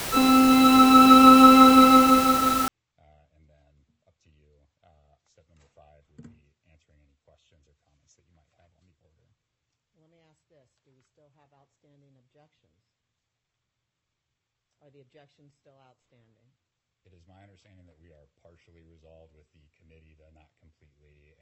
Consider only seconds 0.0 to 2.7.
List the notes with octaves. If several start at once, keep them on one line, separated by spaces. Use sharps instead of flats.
C4 E6